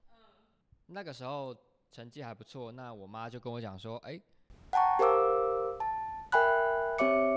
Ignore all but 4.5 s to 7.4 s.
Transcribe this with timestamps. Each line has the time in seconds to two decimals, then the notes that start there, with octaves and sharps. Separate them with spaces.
4.73 F#5 G5 A5 A#5 C#6
4.99 G4 A#4 C5 F5 D6 E6
5.80 A5
6.32 A#4 E5 G5 G#5 B5 F#6
6.98 C4 G4 C#5 E5 D6 C#7